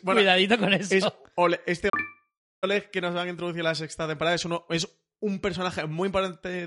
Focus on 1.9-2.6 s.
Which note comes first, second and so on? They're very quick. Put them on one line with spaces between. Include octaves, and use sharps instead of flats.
D6 A6 D7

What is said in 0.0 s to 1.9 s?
bueno, Cuidadito con eso. es este